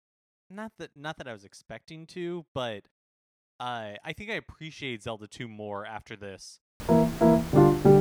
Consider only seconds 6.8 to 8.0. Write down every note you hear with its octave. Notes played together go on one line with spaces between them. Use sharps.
E3 A#3 E4
E3 A#3 E4
D3 G3 D4 F4
D3 G3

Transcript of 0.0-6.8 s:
not that not that I was expecting to, but uh, I think I appreciate Zelda 2 more after this